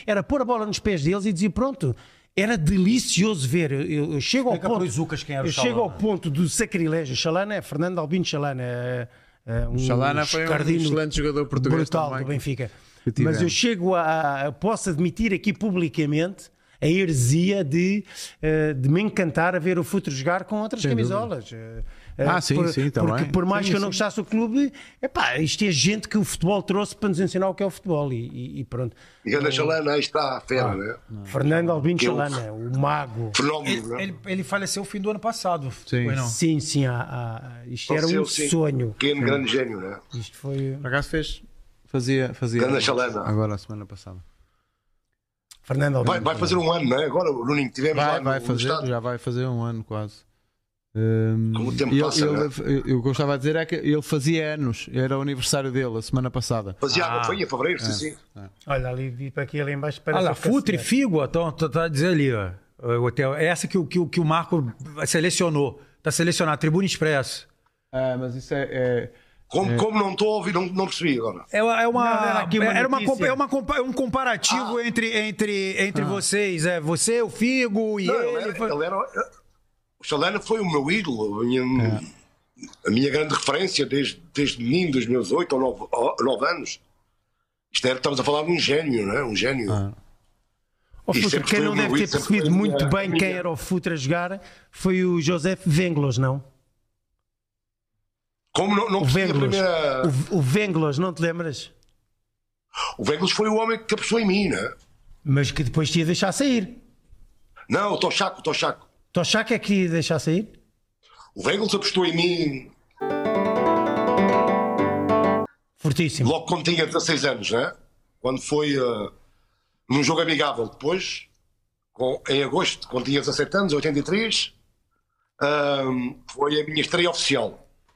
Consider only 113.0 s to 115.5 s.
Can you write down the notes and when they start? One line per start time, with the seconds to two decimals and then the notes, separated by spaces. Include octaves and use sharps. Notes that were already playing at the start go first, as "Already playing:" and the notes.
Already playing: D3 B3 G4 A4
113.10 D4
113.25 A3
113.35 G3
113.45 A3
113.56 B2 G3 B3
113.66 E4
113.76 B3
113.86 D4
113.96 A3
114.07 B3
114.17 G3
114.28 A3 B3
114.47 G3
114.78 G2 D3 G3
115.09 A3
115.24 G3